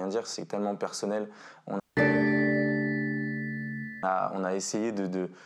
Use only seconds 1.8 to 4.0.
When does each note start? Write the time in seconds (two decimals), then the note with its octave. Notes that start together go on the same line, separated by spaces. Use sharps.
1.97 C#3 A3 D4 G4 A4 D5 A6 B6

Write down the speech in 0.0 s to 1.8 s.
rien dire. C'est tellement personnel. On